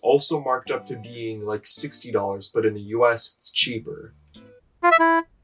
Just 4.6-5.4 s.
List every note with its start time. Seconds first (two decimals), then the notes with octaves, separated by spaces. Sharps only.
4.83 F4
4.91 E5
5.00 E4